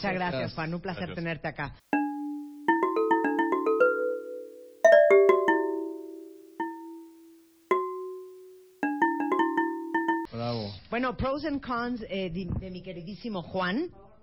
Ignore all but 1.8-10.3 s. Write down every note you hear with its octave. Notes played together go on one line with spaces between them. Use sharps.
D4
E4
F#4
A4
E4
D4
E4
F#4
A4
B4
E5
D5
G4
F#4
E4
E4
F#4
D4
E4
D4
F#4
E4
E4
E4
E4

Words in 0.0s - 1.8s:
Muchas gracias, Gracias. Juan. Un placer Gracias. tenerte acá.